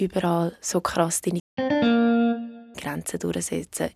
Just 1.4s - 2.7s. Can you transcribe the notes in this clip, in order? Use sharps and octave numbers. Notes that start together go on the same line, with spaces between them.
C4
D4
A#3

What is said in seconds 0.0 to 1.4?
überall so krass deine